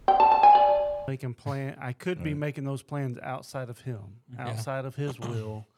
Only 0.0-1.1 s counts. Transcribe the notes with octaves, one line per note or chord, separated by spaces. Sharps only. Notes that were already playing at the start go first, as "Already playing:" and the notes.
G5
A5
A5
G#5
D5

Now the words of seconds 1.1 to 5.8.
making plan. I could be making those plans outside of Him, outside of His will.